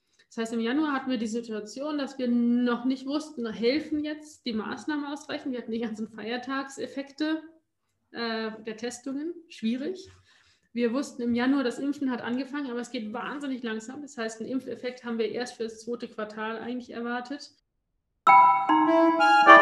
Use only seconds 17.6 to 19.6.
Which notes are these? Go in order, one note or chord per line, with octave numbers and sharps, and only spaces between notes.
G5 B5 E6
D#4 A#5 C6
E4
G#5 F6
E4 G#4 C#5 D5 G5 C#6